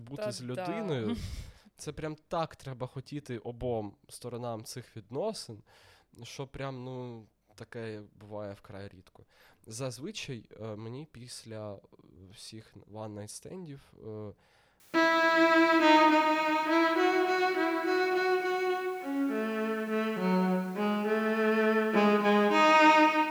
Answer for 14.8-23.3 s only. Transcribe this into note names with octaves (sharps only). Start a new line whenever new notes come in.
E4
D#4
D#4
E4
F#4
F#4
E4
F#4
F#4
F#4
C#4
A3
A3
F#3
G#3
A3
G#3
G#3
D#4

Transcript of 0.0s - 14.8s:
бути Та, з людиною. Да. Це прям так треба хотіти обом сторонам цих відносин, що прям, ну. Таке буває вкрай рідко. Зазвичай е, мені після всіх one night стендів, е,